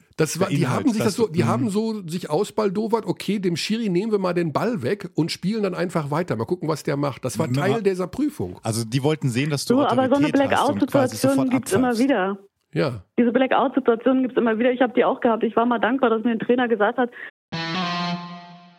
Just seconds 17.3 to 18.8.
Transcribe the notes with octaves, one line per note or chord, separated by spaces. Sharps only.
E3
F#3
F3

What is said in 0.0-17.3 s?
das war, die haben sich das so, die haben so sich ausbaldowert, okay, dem Schiri nehmen wir mal den Ball weg und spielen dann einfach weiter. Mal gucken, was der macht. Das war Teil dieser Prüfung. Also die wollten sehen, dass du so, aber so eine Blackout-Situation gibt's immer wieder. Ja. Diese Blackout-Situationen gibt es immer wieder. Ich habe die auch gehabt. Ich war mal dankbar, dass mir ein Trainer gesagt hat,